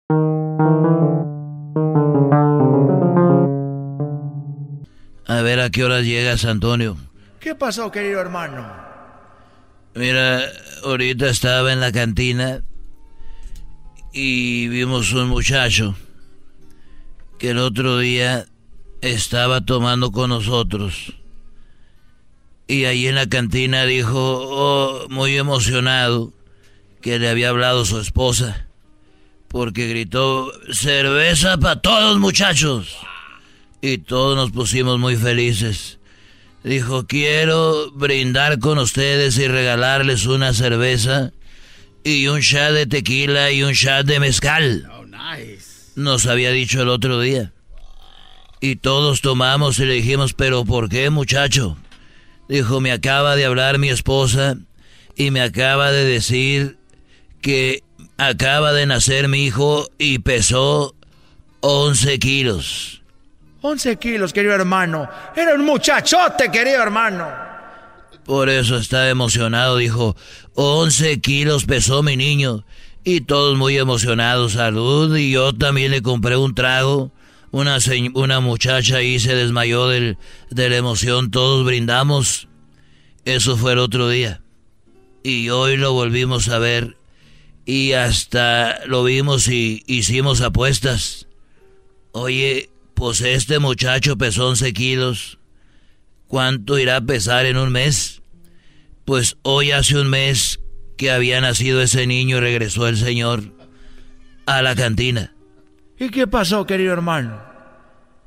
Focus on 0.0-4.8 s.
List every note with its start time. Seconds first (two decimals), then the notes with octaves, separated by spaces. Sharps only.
0.10 D#3
0.59 D#3
0.65 E3
0.84 E3
1.02 D3
1.76 D#3
1.95 D3
2.15 C#3
2.32 D3
2.60 C3
2.74 C#3
2.89 F#3
3.02 F3
3.17 F3
3.30 C#3
4.00 D3